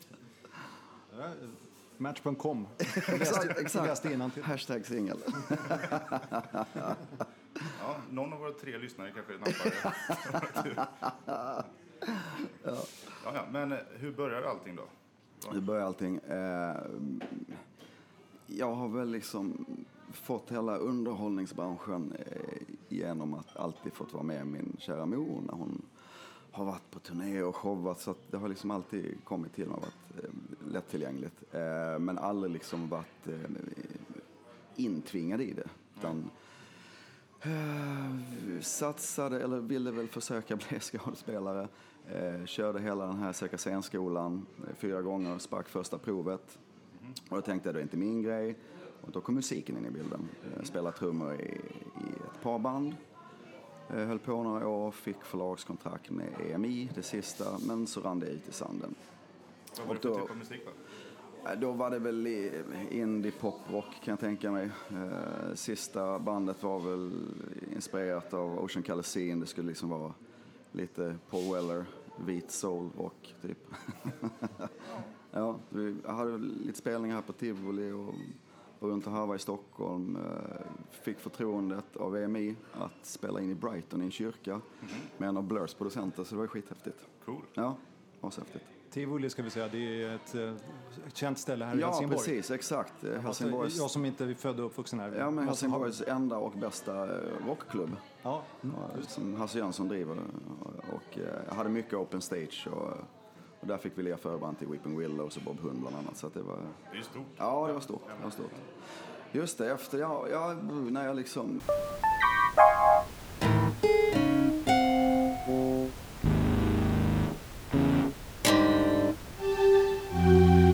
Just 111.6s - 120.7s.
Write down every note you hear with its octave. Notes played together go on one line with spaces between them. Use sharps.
D5
A5
B5 C#6 D6 G6 A#6 B6
D#5 F5 G5 G#5 C6 C#6
D#2 A2 E3
G#4 A4
C#3 C#4 D#4
C4 F5 F#5
C3
G#1 D#2
E2 C#3
G#2 D3 G3
G4 A5
F2 F#4 G5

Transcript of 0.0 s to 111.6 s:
Match.com. exakt, exakt. Hashtag singel. Ja, någon av våra tre lyssnare kanske nappar. ja. Ja, men eh, hur börjar allting då? Hur börjar allting? Eh, jag har väl liksom fått hela underhållningsbranschen eh, genom att alltid fått vara med min kära mor när hon har varit på turné och showat. Så det har liksom alltid kommit till mig och varit eh, lättillgängligt. Eh, men aldrig liksom varit eh, intvingad i det. Utan, Eh, satsade, eller ville väl försöka bli skådespelare. Eh, körde hela den här söka scenskolan eh, fyra gånger, sprack första provet. Och då tänkte jag, det är inte min grej. Och då kom musiken in i bilden. Eh, spelade trummor i, i ett par band. Eh, höll på några år, fick förlagskontrakt med EMI, det sista, men så rann det ut i sanden. Vad var det för typ av musik då? Eh, Då var det väl indie poprock kan jag tänka mig. Eh, Sista bandet var väl inspirerat av Ocean Colour Scene. Det skulle liksom vara lite Paul Weller, vit soul rock typ. ja, vi hade lite spelningar här på Tivoli och runt och harvade i Stockholm. Eh, Fick förtroendet av EMI att spela in i Brighton i en kyrka med en av Blurs producenter så det var skithäftigt. Cool. Ja, ashäftigt. Tivoli ska vi säga, det är ett, eh, ett känt ställe här i Ja, Helsingborg. precis, exakt. Eh, Alltså, Helsingborgs... Jag som inte är född och uppvuxen här. Ja, men måste ha- Helsingborgs enda och bästa eh, rockklubb. Ja, mm. Ja, Som Hasse Jönsson driver. Och eh, jag hade mycket open stage. Och, och där fick vi lira förband till Weeping Willows och Bob Hund bland annat. Så att det var, Det är ju stort. ja, det var stort. Det var stort. Just det, efter, ja, ja, när jag liksom...